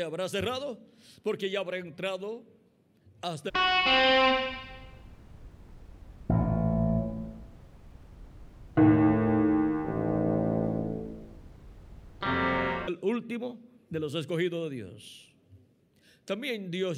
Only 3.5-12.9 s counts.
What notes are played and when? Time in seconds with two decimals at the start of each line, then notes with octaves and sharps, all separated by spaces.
3.55 F#4
3.86 C4
6.29 A1 A#2
8.77 D#2 A2
9.85 A1
12.23 F2 C3 F#3 G3 A#3